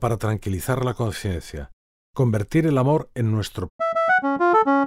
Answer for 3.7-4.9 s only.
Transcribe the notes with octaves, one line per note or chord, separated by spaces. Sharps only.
E5
E5
F#5
C#4
F4
A4
C#4